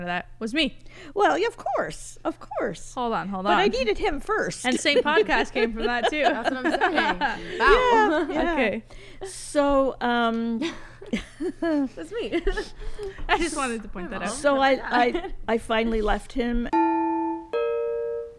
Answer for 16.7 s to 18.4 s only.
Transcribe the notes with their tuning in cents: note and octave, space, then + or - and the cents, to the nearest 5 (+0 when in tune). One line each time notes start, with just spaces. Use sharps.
E4 +0 A5 +0
A#4 +0 D5 +0